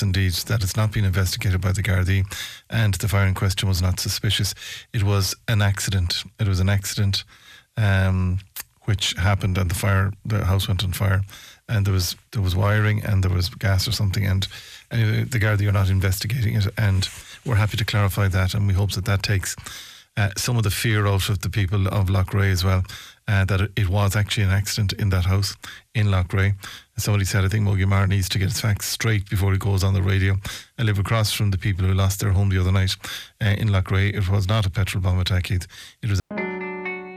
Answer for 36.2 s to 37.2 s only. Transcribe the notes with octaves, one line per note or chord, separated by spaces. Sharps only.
G#3
F#3 D4
D4
F#4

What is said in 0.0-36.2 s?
indeed that it's not been investigated by the Gardaí and the fire in question was not suspicious. It was an accident. It was an accident. Um, which happened, and the fire, the house went on fire, and there was there was wiring and there was gas or something, and anyway, the Gardaí are not investigating it, and we're happy to clarify that, and we hope that that takes. Uh, some of the fear out of the people of Loughrea as well, uh, that it, was actually an accident in that house in Loughrea. Somebody said, I think Moegie Maher needs to get his facts straight before he goes on the radio. I live across from the people who lost their home the other night uh, in Loughrea. It was not a petrol bomb attack, It was